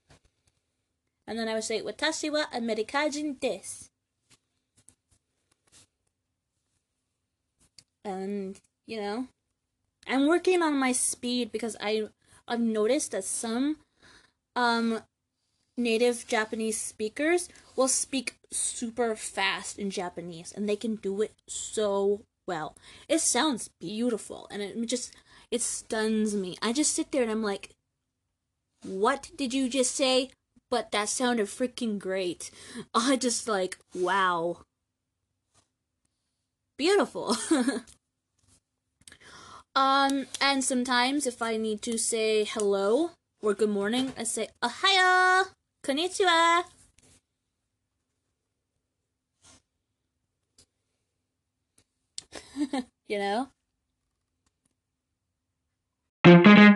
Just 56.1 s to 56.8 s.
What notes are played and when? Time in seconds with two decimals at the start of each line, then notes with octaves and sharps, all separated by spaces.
56.26 F3
56.46 G#3
56.57 G#3